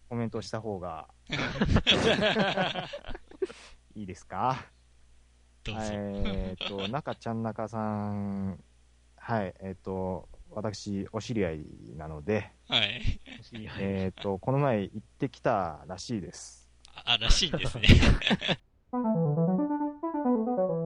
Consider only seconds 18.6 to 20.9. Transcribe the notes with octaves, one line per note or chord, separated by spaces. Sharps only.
B3
A3
E3
D3
E3
F#3
D4
D4
D4
E4
D4
B3
A3
B3
F#3
E3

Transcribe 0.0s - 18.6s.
コメントした方がいいですか？どうぞ。えーっと、中ちゃん中さん、はい、えーっと、私、お知り合いなので、はい。えーっと、この前行ってきたらしいです。あ、らしいんですね。